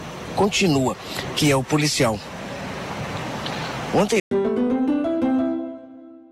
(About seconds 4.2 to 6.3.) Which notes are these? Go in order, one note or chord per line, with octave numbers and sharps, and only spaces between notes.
G3
A3
B3
C4
D4
E4
C4
E4